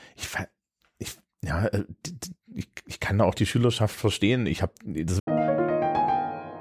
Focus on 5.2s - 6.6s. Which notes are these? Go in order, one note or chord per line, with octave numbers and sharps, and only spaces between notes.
D#3 A#3 D#5
F5
C#5
F4
D#5
G5
G#5
G5